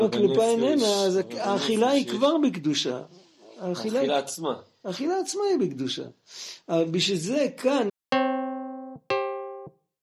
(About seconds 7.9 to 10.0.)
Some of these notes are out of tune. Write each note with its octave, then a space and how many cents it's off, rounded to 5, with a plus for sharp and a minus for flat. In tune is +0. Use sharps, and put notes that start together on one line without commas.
C4 +0 C#5 -30
G4 +5 C5 +35